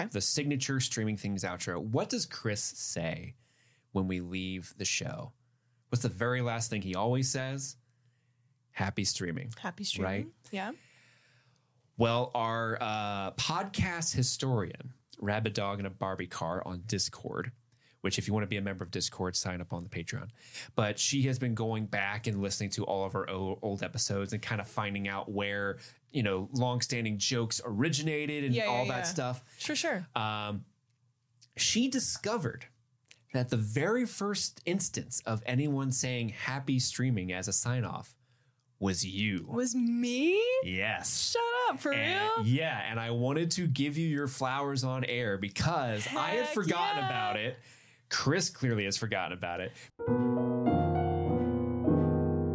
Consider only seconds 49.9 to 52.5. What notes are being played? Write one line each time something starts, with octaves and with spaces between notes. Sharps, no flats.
A#4
B2 A#3 B4
D#5
F2 D#3 A#3 F5
F#5
A#2 F3 B3
F2 D#3 G#3 B3 D#5